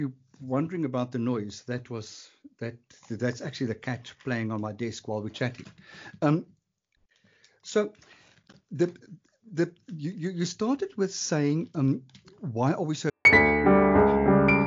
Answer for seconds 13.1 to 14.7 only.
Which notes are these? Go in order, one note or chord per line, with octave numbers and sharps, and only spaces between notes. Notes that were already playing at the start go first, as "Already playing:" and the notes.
C#7
D2 B6
D3 G3
C#2
C#3 G3
D7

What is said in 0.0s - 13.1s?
you're wondering about the noise, that was that that's actually the cat playing on my desk while we're chatting. Um, so the the you, you started with saying um, why are we so